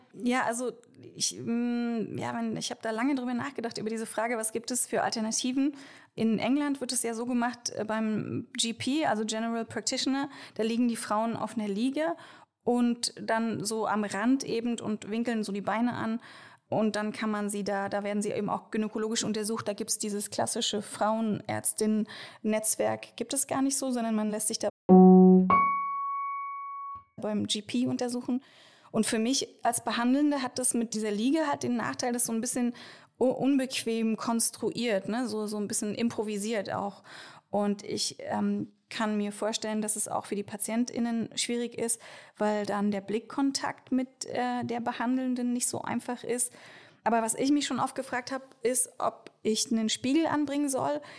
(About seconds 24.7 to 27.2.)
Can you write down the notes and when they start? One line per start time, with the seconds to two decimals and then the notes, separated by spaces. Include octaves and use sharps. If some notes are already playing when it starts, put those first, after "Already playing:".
24.89 F#3
25.50 C#6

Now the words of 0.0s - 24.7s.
Ja, also ich, mm, ja, ich habe da lange drüber nachgedacht über diese Frage, was gibt es für Alternativen? In England wird es ja so gemacht äh, beim GP, also General Practitioner, da liegen die Frauen auf einer Liege und dann so am Rand eben und winkeln so die Beine an. Und dann kann man sie da, da werden sie eben auch gynäkologisch untersucht. Da gibt's dieses klassische Frauenärztin-Netzwerk, gibt es gar nicht so, sondern man lässt sich da